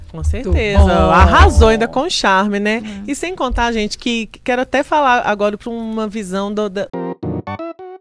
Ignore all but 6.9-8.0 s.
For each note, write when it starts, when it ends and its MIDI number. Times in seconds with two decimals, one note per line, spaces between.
6.94 7.12 53
6.94 7.12 60
6.94 7.12 67
6.94 7.12 70
7.23 7.40 41
7.23 7.40 46
7.23 7.40 50
7.23 7.40 51
7.23 7.40 54
7.47 7.55 43
7.47 7.55 74
7.47 7.55 78
7.47 7.55 81
7.47 7.55 85
7.59 7.71 64
7.59 7.71 76
7.79 7.96 66